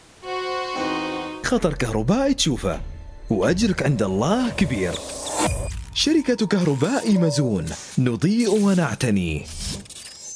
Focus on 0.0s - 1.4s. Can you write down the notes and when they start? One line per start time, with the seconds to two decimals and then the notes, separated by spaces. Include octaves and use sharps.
0.25 F#4 C5
0.76 E2 C4 D#4